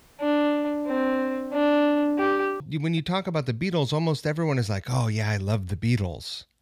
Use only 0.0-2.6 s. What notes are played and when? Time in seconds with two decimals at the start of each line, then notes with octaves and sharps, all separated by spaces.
0.21 D4
0.87 C4
1.53 D4
2.18 G4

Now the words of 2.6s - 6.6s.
when you talk about the beatles almost everyone is like oh yeah i love the beatles